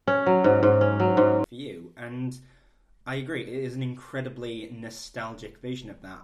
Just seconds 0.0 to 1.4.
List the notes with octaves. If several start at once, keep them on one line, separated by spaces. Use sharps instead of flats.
C#4
F#3
G#2
G#2
C#4
F#3
G#2